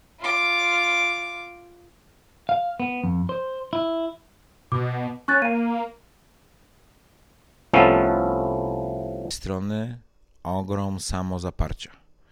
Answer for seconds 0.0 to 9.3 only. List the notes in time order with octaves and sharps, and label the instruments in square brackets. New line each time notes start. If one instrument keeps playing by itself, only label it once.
[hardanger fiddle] F4 D6
[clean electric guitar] F5
B3
F2
C5
E4
[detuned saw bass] B2 [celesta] D6
[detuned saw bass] C#4 [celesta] C#6 F#6 A6
[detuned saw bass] A#3 [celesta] D#7
[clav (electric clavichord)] C2 F3 A3 B3 C#4 A4